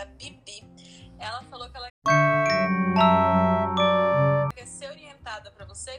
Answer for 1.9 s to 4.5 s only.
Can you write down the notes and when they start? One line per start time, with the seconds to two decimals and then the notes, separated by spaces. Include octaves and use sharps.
2.06 D3 E5 C#6 G6 C#7
2.46 F#2 F#3 G3 A#6 D7
2.96 E5 A5 A#5 E6
3.77 D5 D6 D7
4.15 C#3